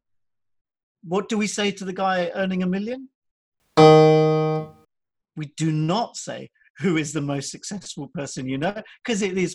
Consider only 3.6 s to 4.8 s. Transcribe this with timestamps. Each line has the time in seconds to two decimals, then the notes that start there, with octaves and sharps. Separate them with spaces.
3.78 D#3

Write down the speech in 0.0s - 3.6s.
What do we say to the guy earning a million?